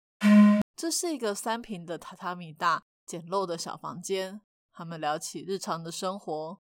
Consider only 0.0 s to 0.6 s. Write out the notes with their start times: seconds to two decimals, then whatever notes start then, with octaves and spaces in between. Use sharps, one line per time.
0.22 G#3